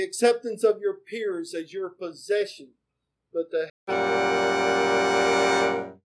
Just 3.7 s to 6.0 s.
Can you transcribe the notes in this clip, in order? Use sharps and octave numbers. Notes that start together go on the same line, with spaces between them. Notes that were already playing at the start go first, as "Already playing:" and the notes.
F#2 A#2 G3 A#4 F#5